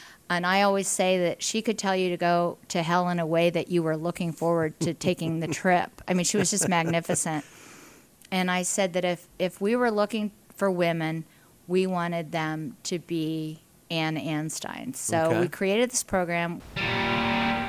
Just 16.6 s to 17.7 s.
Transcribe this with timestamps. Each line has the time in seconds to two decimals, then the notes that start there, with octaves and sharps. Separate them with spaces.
16.77 A#2 G3